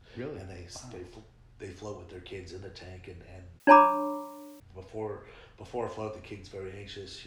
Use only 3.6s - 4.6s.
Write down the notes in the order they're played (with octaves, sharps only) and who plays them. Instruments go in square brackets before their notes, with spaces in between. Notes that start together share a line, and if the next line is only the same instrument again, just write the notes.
[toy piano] D4 C#5 G#5 A#5 B5 D6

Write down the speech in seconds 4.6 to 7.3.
before before a float, the kid's very anxious.